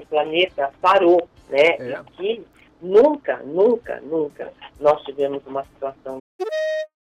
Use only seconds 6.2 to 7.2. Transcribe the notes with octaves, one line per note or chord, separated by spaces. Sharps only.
F#4
A4
D#5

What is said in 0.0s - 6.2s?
o planeta parou, né, é. e que nunca, nunca, nunca nós tivemos uma situação